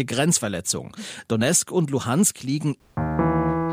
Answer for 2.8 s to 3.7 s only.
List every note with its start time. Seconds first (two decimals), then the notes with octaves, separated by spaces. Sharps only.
2.97 D#2
3.19 E3